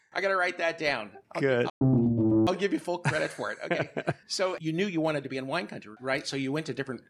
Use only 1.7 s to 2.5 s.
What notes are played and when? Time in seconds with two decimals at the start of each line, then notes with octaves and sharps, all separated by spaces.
1.81 C3
1.93 A#2
2.05 A#2
2.18 A2
2.31 A2